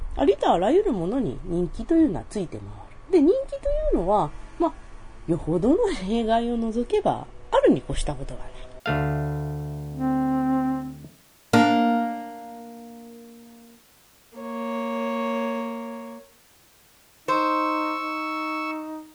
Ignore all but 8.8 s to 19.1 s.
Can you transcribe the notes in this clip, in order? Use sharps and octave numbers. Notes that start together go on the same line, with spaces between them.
D2 A3 F5
C4
A#3 D4
A#3 C#5
D#4 C5 C#6 E6
D#4